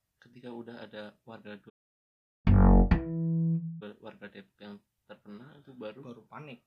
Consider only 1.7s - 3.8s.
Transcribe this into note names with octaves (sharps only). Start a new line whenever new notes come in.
F#1
E3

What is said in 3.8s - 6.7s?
warga Depok yang terkena itu baru Baru panik.